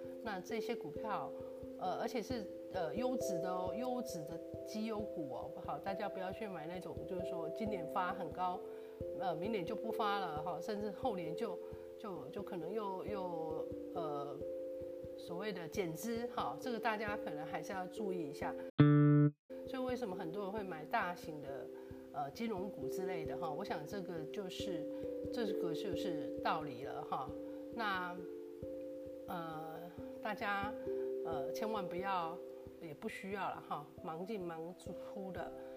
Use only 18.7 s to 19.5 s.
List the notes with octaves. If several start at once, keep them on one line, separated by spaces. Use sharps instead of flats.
D3